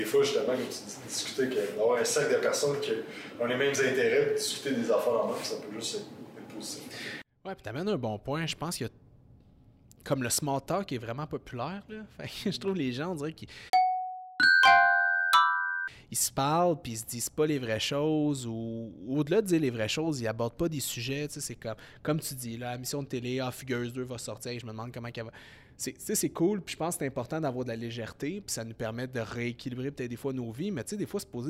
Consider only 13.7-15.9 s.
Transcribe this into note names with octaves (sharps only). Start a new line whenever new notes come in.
F#5
F#6 G6
F5 G5 C6
B5 D6 E6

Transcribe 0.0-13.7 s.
Des fois, justement, comme tu dis, discuter, d'avoir un cercle de personnes qui ont les mêmes intérêts, discuter des affaires en même, ça peut juste être, être positif. Ouais, puis t'amènes un bon point. Je pense qu'il y a comme le small talk est vraiment populaire. Là. Je trouve les gens, on dirait qu'ils